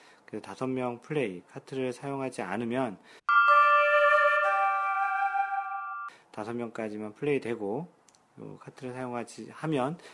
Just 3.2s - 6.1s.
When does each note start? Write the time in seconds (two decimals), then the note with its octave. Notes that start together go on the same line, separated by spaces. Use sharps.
3.29 D6 F6
3.48 D5 D6
4.44 G5